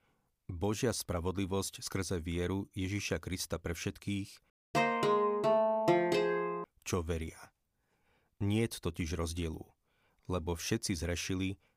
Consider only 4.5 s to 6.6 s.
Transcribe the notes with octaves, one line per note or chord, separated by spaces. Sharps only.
A#3 C5 D#5
G#3
A3
F3
G#4 C5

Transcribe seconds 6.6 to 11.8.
čo veria. Nie totiž rozdielu, lebo všetci zrešili